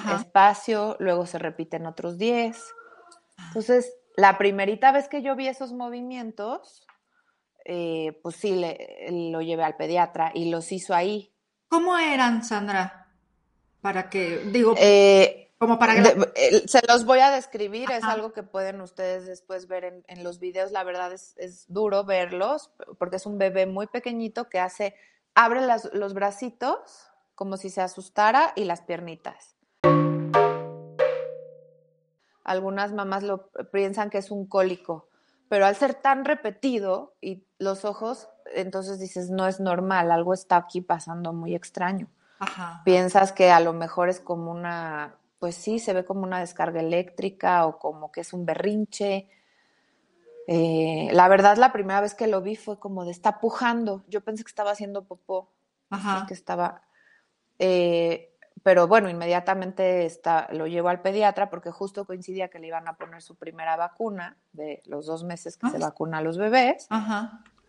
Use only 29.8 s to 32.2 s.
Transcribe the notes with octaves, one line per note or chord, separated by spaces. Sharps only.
D#3 D4 F4 C5 D5 C#6
G#4 B4 D5 F5 A#5 D6
B4 C5 D5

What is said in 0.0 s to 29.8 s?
espacio, luego se repiten otros 10. Ah. Entonces, la primerita vez que yo vi esos movimientos, eh, pues sí, le, lo llevé al pediatra y los hizo ahí. ¿Cómo eran, Sandra? Para que, digo, eh, como para que... se los voy a describir, es algo que pueden ustedes después ver en, los videos. La verdad es, es, duro verlos, porque es un bebé muy pequeñito que hace, abre los bracitos como si se asustara y las piernitas.